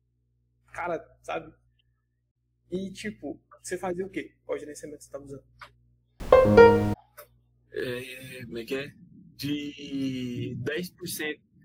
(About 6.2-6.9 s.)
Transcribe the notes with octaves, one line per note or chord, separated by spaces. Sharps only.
C5
G#2
A#4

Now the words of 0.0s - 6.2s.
Cara, sabe? E tipo, você fazia o quê? Qual gerenciamento você tá usando?